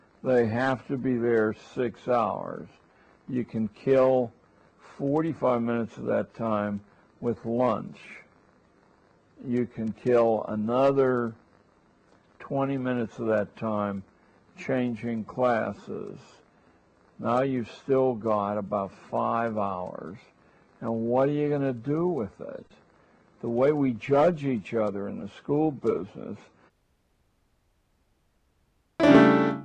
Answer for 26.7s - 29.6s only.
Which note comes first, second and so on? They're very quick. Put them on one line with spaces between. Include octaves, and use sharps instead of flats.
E4 D4 C#3 G3 A3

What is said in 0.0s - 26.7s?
they have to be there six hours. You can kill 45 minutes of that time with lunch. You can kill another 20 minutes of that time changing classes. Now you've still got about five hours. And what are you going to do with it? The way we judge each other in the school business